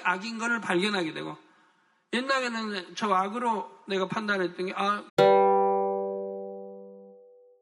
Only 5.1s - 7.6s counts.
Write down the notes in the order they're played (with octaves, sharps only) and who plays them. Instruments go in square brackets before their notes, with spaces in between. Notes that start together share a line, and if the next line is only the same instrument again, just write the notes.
[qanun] G3 [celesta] B4